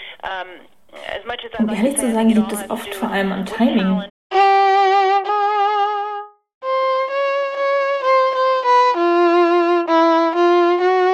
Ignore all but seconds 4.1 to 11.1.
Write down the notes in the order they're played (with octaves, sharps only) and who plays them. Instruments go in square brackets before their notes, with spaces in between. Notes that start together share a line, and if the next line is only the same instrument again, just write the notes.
[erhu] G4
G#4
C5
C#5
C#5
C5
C5
B4
F4
E4
F4
F#4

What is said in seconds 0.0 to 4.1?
Um, as much as I'd Um ehrlich to zu sein, I liegt es oft do vor allem am Timing.